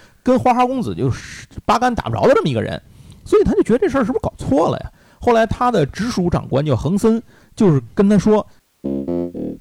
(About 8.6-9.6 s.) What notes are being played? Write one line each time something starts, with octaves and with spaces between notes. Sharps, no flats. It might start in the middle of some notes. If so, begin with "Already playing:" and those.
C#2
F2
D#1